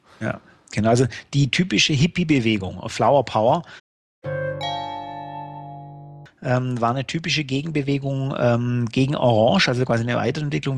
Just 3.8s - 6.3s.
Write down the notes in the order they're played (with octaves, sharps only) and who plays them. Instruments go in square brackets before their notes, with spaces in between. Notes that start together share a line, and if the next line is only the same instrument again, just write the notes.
[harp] G1 D3 C#5 [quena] C5
[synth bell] F5 G#5 [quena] A5